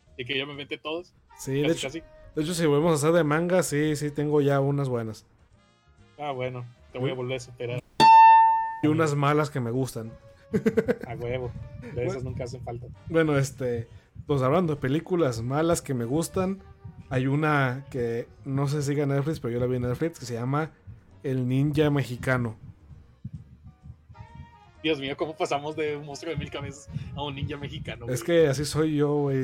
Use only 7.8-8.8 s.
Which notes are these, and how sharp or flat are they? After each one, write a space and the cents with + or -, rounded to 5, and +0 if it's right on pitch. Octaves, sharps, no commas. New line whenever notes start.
A5 +35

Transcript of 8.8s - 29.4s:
y unas malas que me gustan. A huevo. De esas nunca hacen falta. Bueno, este, pues hablando de películas malas que me gustan, hay una que no sé si sigue en Netflix, pero yo la vi en Netflix, que se llama El Ninja Mexicano. Dios mío, ¿cómo pasamos de un monstruo de mil cabezas a un ninja mexicano? Es que así soy yo, güey.